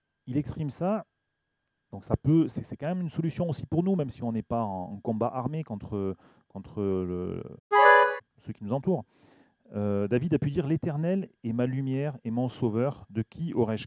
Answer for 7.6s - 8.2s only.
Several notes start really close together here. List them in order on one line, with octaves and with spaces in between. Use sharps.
G#4 B5 C#5 D5 B4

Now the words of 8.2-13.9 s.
ceux qui nous entourent. Euh, David a pu dire L'Éternel est ma lumière et mon sauveur, de qui aurais-je